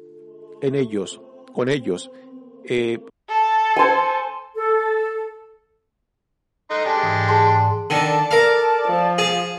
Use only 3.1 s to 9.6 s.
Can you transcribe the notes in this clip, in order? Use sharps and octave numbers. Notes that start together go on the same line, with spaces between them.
A4
C5 G#5
A4
D#4 A4 C6 F#6
G#3 D4 G4 A5
G#2 E3 D#6
G#4 A5 C6
G#2
D3 D#3 A4 D5 A5
A#4 F5
F3
G#4 A5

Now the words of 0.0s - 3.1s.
en ellos, con ellos. Eh,